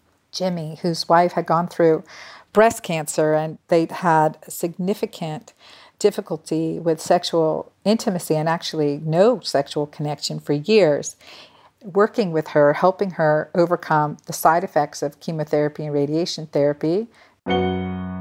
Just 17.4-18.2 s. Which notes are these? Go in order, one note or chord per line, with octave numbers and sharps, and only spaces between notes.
F#2 F#4 B4 F#5 C#7 G7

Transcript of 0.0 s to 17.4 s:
Jimmy, whose wife had gone through breast cancer and they'd had significant difficulty with sexual intimacy and actually no sexual connection for years, working with her, helping her overcome the side effects of chemotherapy and radiation therapy,